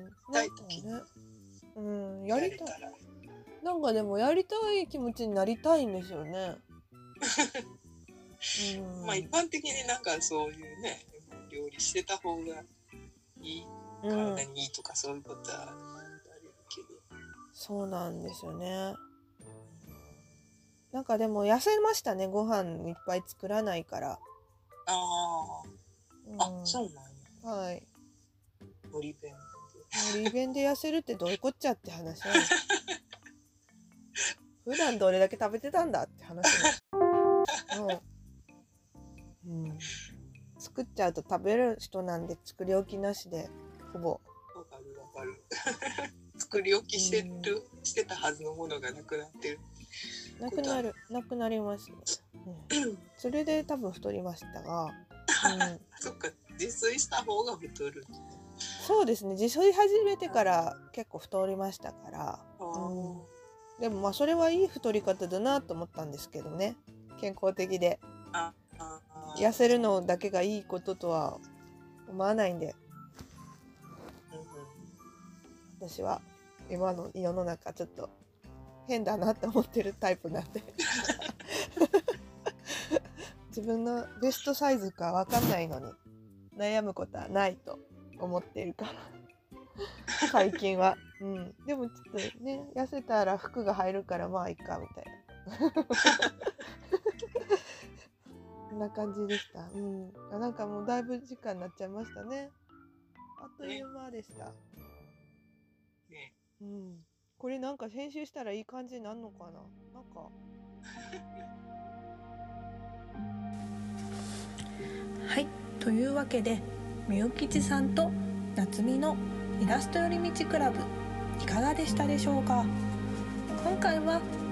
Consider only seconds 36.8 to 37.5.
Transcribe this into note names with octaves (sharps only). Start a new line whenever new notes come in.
G4
F4
G4
G4